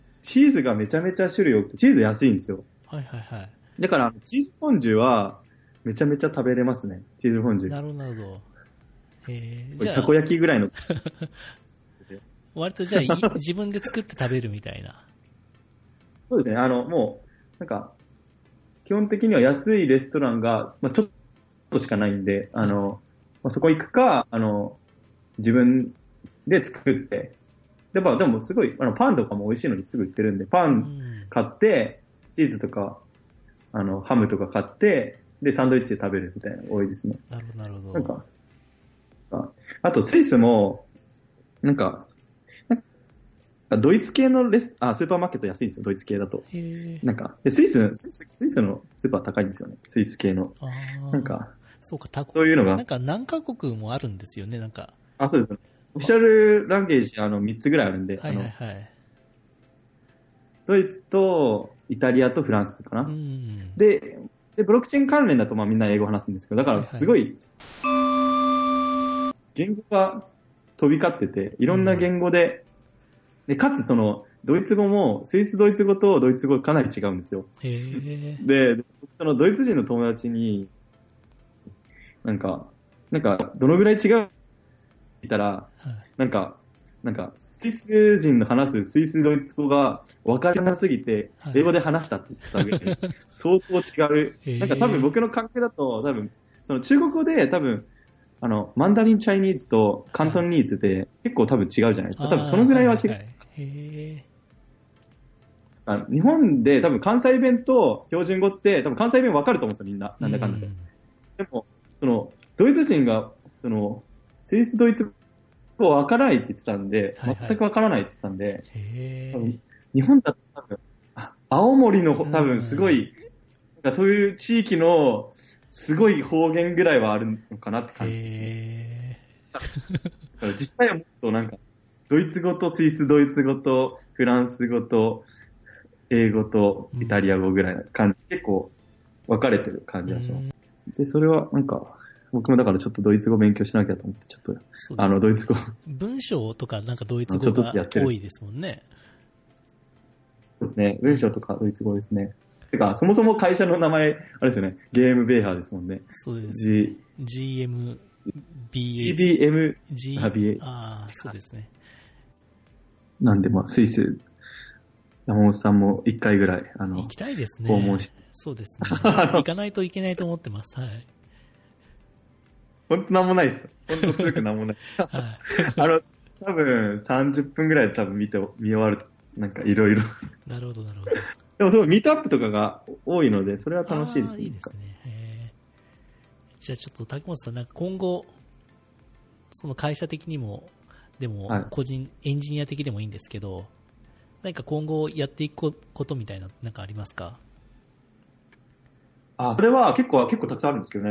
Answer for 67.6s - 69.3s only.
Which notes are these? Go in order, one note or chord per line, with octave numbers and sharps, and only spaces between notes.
C4 D5 D6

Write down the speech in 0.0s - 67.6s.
チーズがめちゃめちゃ種類多くて、チーズ安いんですよ。はいはいはい。だから、チーズフォンジュは、めちゃめちゃ食べれますね。チーズフォンジュ。なるほど。へえ。たこ、焼きぐらいの。割とじゃあい、自分で作って食べるみたいな。そうですね。あの、もう、なんか、基本的には安いレストランが、まあ、ちょっとしかないんで、あの、まあ、そこ行くか、あの、自分で作って、で、まあ、でもすごい、あの、パンとかも美味しいのにすぐ売ってるんで、パうンん。買って、チーズとか、あの、ハムとか買って、で、サンドイッチで食べるみたいなのが多いですね。なるほど、なるほど。なんか、ああとスイスも、なんかドイツ系のレスあスーパーマーケット安いんですよ、ドイツ系だと。なんか、で、スイス、スイススイスのスーパー高いんですよね、スイス系の。なん、か、そうか、たそういうのがなんか何カ国もあるんですよね、なんか。あ、そうですね。オフィシャルランゲージ、あの、3つぐらいあるんで、はいはいはい。ドイツとイタリアとフランスかな。うん。で、で、ブロックチェーン関連だとまあみんな英語話すんですけど、だからすごい